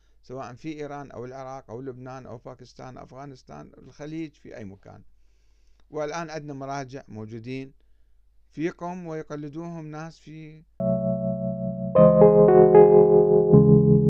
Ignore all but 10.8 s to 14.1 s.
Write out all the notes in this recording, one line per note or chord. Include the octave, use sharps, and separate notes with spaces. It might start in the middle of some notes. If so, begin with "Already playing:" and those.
Already playing: C2 C3 F#3 A3 C#5 E5
C#2 C#3 E3 G#3 C5 D#5
G#4
F#4
G#4
D#2 C#3 E3 G#3